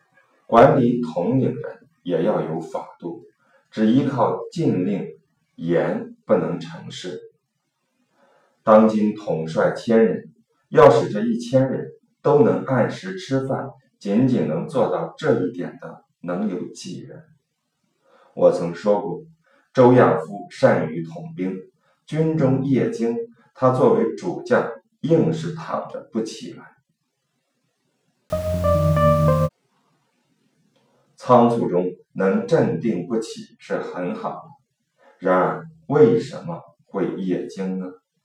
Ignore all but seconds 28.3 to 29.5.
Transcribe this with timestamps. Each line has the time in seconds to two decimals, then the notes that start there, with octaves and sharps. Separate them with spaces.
28.32 F2 D#5
28.53 F2
28.64 D5
28.75 D#3
28.96 A#3 D5
29.18 D#3
29.28 C5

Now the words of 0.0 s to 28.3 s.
：“管理统领人也要有法度，只依靠禁令严不能成事。当今统帅千人，要使这一千人都能按时吃饭，仅仅能做到这一点的，能有几人？我曾说过。”周亚夫善于统兵，军中夜惊，他作为主将，硬是躺着不起来。